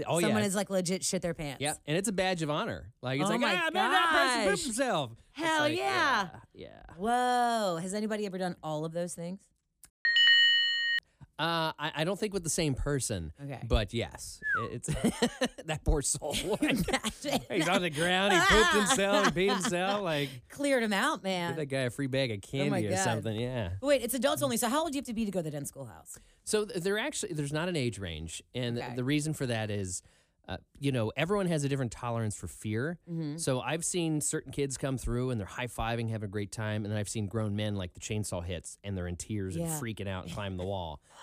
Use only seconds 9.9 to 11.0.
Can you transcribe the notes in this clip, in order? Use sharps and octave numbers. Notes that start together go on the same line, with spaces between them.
A#6
F#7
A#6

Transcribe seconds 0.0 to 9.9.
Oh Someone yeah. is like legit shit their pants. Yeah, and it's a badge of honor. Like it's Oh like, my ah, man, that person gosh. pooped himself. It's Hell like, yeah. yeah. Whoa. Has anybody ever done all of those things?